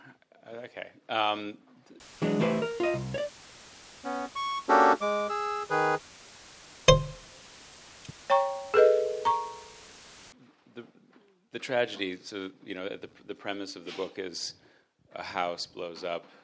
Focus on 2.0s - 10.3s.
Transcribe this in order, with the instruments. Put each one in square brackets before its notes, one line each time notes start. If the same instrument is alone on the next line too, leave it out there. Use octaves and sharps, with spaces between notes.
[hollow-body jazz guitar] E3 F#3 G#3 D4
E3 A3 E4 G4 B4 C5
A#4
F4 D#5
C2
C#5 D5
[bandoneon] B3 C#4
C#6
A#3 C#4 D4 F#4 G4 A4
G#3 D6
G#4 E6
D#3 G#4 B4
[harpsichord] C5
[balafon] C#5 G5 A#5 C#6
G#4 A4 B4 D#5
A#5 C#6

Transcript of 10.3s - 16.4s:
the, the tragedy. So you know, the the premise of the book is a house blows up